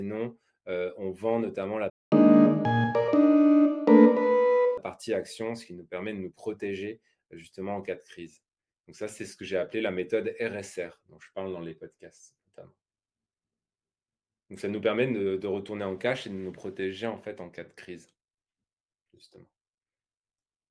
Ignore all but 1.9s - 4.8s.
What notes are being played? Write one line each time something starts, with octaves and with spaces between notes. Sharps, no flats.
D#3 G#3 A#3 D4 D#4
A#2 G#5
A#4 D5
D4 D#4
A3 A#3 D4 A#4 B4
B4